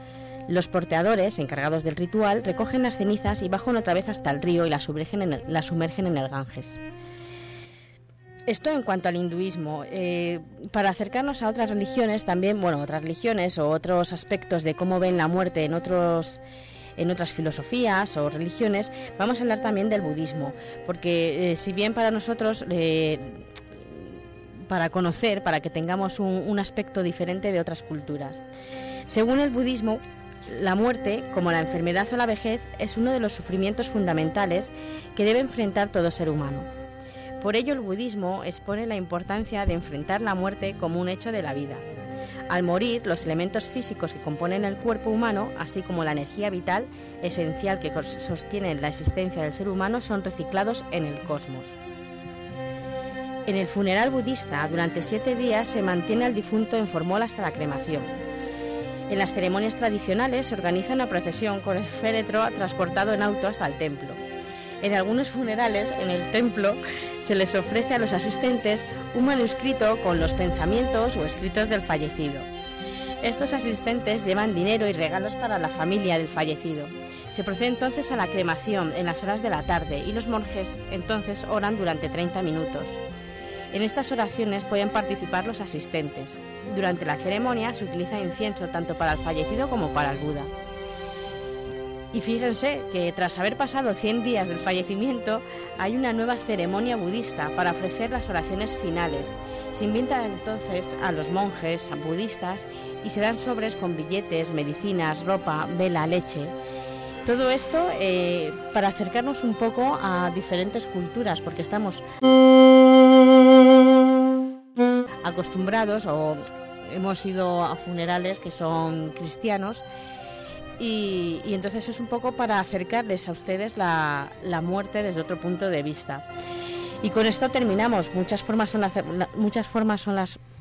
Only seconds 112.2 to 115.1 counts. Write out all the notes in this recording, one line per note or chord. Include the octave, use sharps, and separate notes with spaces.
C4
B3